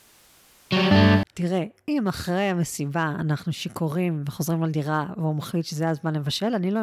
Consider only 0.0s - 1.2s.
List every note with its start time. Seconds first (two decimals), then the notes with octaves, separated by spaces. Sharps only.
0.72 F#3 G3
0.91 G2 A3 D4